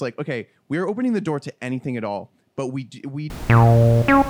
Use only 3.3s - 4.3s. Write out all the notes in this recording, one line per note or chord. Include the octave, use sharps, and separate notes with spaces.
A#2
C#4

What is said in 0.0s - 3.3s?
like, okay, we're opening the door to anything at all, but we do, we